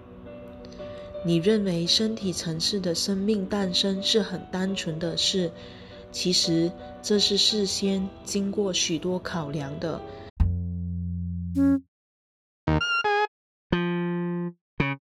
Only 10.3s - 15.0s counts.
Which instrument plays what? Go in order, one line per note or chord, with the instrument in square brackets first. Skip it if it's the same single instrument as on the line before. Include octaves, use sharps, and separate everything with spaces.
[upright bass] F2
[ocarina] C#4
[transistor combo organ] D#2
F6
G#4
[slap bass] F3
C#3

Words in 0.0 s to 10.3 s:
你认为身体层次的生命诞生是很单纯的事。其实这是事先经过许多考量的。